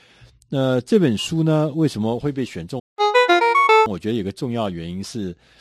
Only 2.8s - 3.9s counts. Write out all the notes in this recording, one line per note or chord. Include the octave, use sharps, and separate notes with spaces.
G#4
B4
F4
A#4
C#6
A4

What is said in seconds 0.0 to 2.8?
那这本书呢，为什么会被选中？